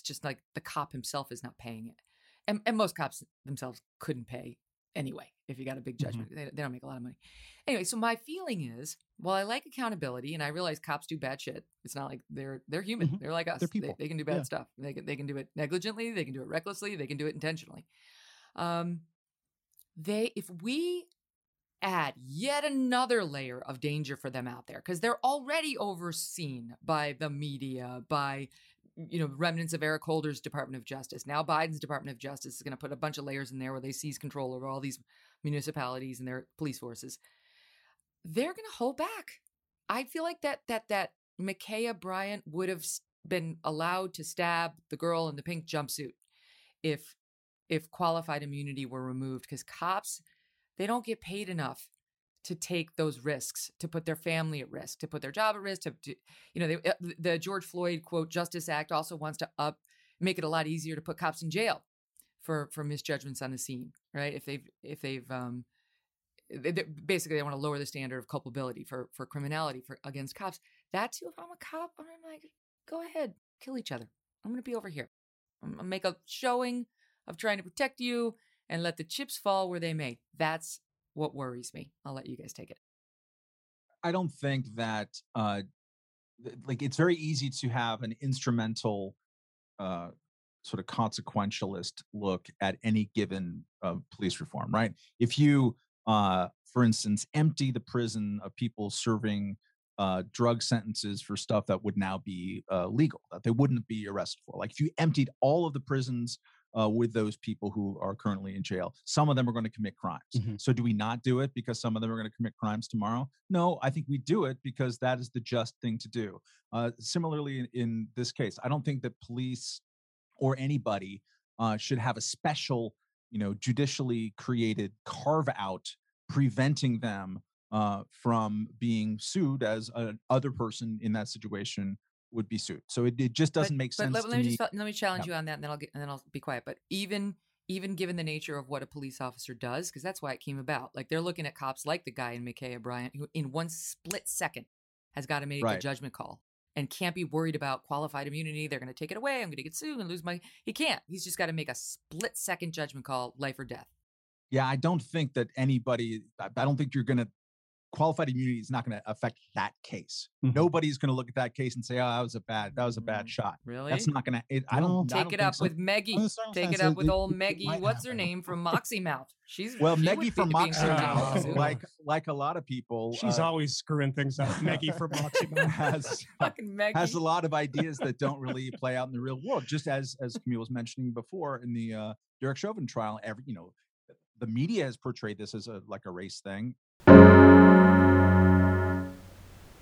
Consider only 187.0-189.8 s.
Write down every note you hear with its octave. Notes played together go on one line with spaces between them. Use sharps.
F#2 G#3 C5